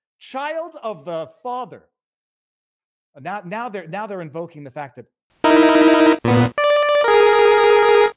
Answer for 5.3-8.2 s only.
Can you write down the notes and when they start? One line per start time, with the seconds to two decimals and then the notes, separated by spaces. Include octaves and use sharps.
5.44 D#4 E4 A#4
6.24 A#2 B3
6.58 D5
7.04 G#4 A#4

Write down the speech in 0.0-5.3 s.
child of the father. Now, now they're now they're invoking the fact that